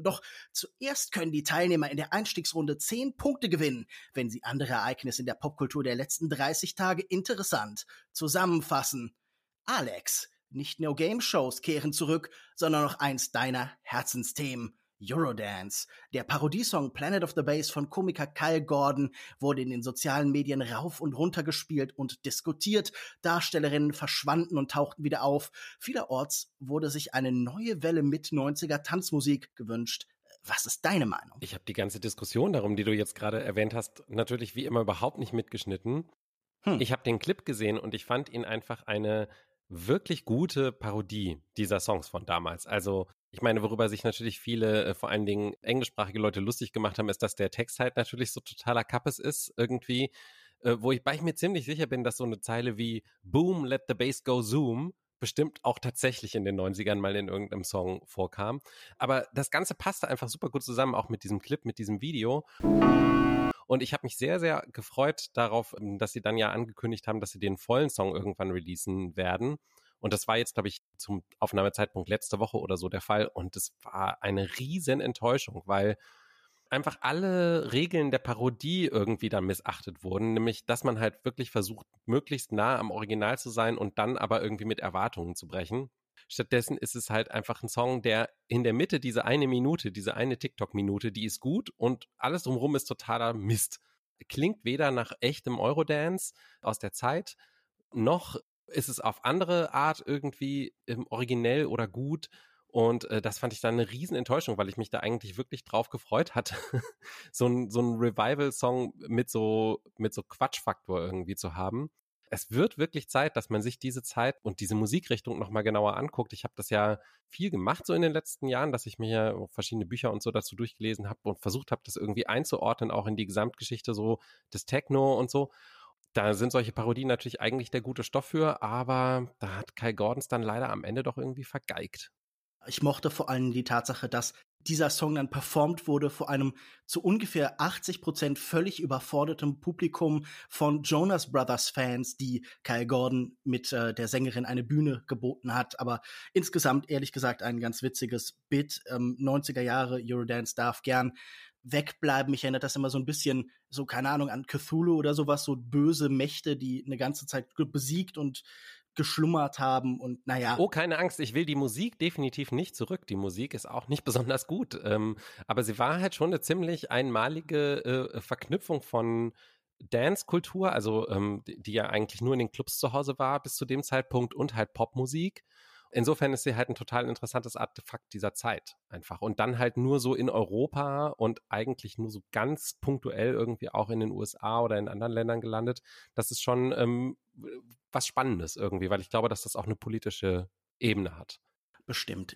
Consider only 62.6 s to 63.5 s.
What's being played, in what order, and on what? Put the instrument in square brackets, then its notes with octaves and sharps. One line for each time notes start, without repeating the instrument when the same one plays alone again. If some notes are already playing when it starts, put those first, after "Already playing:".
[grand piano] D3 G#3 C#4 E4
[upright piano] B2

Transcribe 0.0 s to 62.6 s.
Doch zuerst können die Teilnehmer in der Einstiegsrunde 10 Punkte gewinnen, wenn sie andere Ereignisse in der Popkultur der letzten 30 Tage interessant zusammenfassen. Alex, nicht nur Game-Shows kehren zurück, sondern auch eins deiner Herzensthemen. Eurodance. Der Parodiesong Planet of the Bass von Komiker Kyle Gordon wurde in den sozialen Medien rauf und runter gespielt und diskutiert. Darstellerinnen verschwanden und tauchten wieder auf. Vielerorts wurde sich eine neue Welle mit 90er Tanzmusik gewünscht. Was ist deine Meinung? Ich habe die ganze Diskussion darum, die du jetzt gerade erwähnt hast, natürlich wie immer überhaupt nicht mitgeschnitten. Hm. Ich habe den Clip gesehen und ich fand ihn einfach eine wirklich gute Parodie dieser Songs von damals. Also ich meine, worüber sich natürlich viele, äh, vor allen Dingen englischsprachige Leute lustig gemacht haben, ist, dass der Text halt natürlich so totaler Kappes ist irgendwie, äh, wo ich bei ich mir ziemlich sicher bin, dass so eine Zeile wie Boom, let the bass go zoom bestimmt auch tatsächlich in den 90ern mal in irgendeinem Song vorkam. Aber das Ganze passte einfach super gut zusammen, auch mit diesem Clip, mit diesem Video.